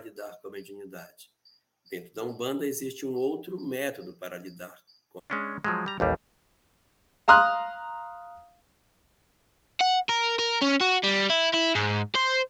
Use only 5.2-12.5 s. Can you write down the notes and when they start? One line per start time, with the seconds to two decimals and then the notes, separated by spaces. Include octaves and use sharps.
5.30 G#3 C#4 D4
5.64 F3 F#3 G#3
5.86 G3 A#5
6.00 A1 D#2 G3
7.28 F5 A#5 C6 D#6 F6 F#6
9.81 F#5
10.09 A#4
10.39 A#4
10.61 C#4
10.81 F#4
11.03 G3
11.30 E4
11.53 E4
11.75 G#2
12.16 C5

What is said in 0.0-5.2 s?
lidar com a mediunidade. Dentro da Umbanda existe um outro método para lidar com